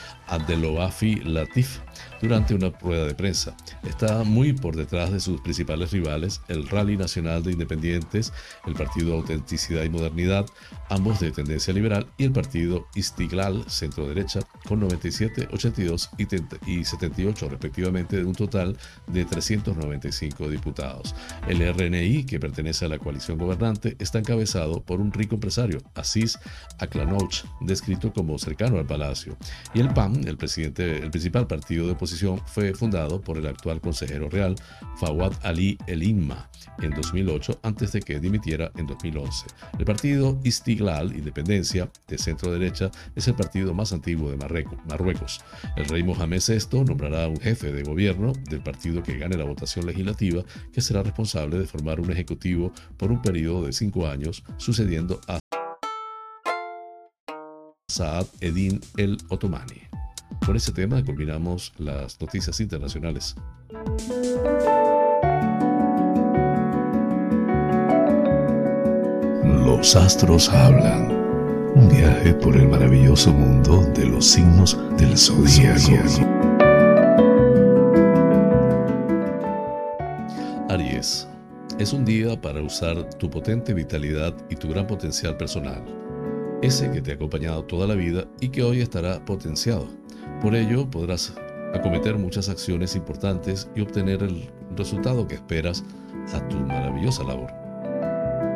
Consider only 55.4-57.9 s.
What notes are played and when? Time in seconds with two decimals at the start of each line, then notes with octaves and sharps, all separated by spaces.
55.52 E3 G3
55.83 A4
56.46 F4 A4 E5 F5
57.28 D#3